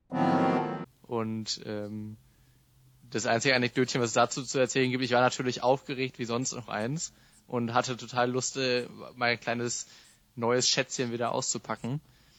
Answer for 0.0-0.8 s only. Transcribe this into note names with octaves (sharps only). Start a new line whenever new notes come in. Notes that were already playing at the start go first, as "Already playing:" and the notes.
A2 D#3 F3 F#3 B3 C4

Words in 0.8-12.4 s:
Und ähm, das einzige Anekdötchen, was es dazu zu erzählen gibt, ich war natürlich aufgeregt wie sonst noch eins und hatte total Lust, äh, mein kleines neues Schätzchen wieder auszupacken.